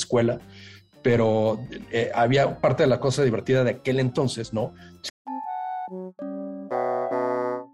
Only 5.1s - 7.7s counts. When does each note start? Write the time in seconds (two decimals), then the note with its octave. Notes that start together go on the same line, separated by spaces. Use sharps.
5.27 C4 G#5 A5
5.45 F#5
5.90 F#3
6.19 G3 C#4 D5
6.71 B2 C#5 E5 F#5 G5
7.11 B2 C#4 A5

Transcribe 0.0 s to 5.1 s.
escuela, pero eh, había parte de la cosa divertida de aquel entonces, ¿no? Es